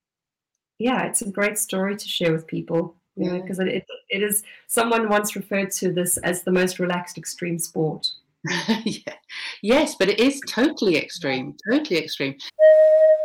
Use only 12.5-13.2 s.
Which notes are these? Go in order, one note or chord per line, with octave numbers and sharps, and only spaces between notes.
D#5